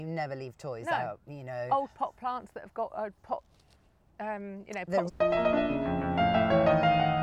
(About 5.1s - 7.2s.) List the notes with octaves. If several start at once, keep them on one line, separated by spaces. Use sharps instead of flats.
F3 D#5
A#3 E5
D#5
D4 E5
C#3
F2
F2
A2 F5
A2 E5
E3 C#5
D#3 D#5
D#3 F5
D#3 F#5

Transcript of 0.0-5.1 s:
you never leave toys No. out, you know. Old pot plants that have got uh, pot, um, you know, The- pot